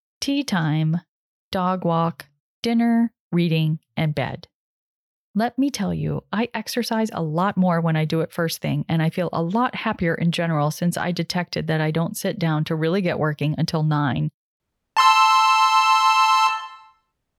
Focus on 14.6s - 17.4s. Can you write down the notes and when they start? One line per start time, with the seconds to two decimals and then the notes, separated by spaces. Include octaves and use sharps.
14.97 A5 C6 E6